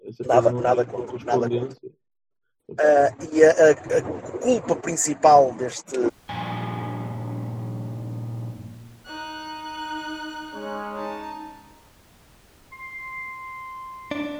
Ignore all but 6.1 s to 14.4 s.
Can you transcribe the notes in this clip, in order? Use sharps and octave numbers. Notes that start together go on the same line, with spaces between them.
G2 A#2 F3 G#5
D#4 F#6
G#3 C#4
D#4 A5
C6
D4